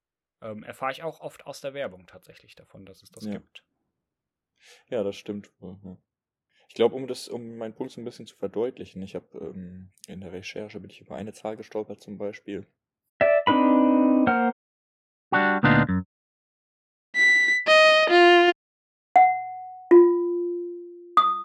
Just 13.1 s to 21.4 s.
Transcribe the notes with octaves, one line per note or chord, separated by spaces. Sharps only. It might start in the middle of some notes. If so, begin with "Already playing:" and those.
D5 E5
C4 D4 D#4 B4 B5
A#3 C5 F#5 F6
G3 D4 F#4
D2 A#2 B3 D4 D#4 F4
F#2
B6
D#5
F4
F#5
F4
D#6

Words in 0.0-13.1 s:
ähm, erfahre ich auch oft aus der Werbung tatsächlich davon, dass es das ja. gibt. Ja, das stimmt. Ja. Ich glaube, um das, um meinen Punkt so ein bisschen zu verdeutlichen, ich habe ähm, in der Recherche bin ich über eine Zahl gestolpert, zum Beispiel